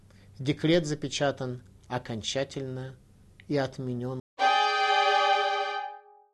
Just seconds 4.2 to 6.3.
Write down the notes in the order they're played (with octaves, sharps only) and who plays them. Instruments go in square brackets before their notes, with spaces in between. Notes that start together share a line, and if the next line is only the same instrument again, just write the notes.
[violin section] G#4 D5 G5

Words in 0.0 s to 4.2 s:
Декрет запечатан окончательно и отменен